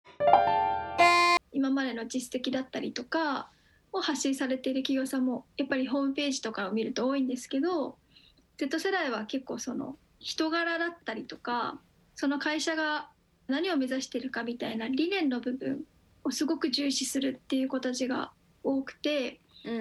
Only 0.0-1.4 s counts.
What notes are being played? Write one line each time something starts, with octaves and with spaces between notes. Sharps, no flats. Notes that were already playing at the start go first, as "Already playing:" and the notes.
D5
F5
G5
A5
F4 F5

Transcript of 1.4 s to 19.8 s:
今までの実績だったりとかを発信されている企業さんもやっぱりホームページとかを見ると多いんですけど Z 世代は結構その人柄だったりとか その会社が何を目指しているかみたいな理念の部分をすごく重視するっていう子たちが多くてうん。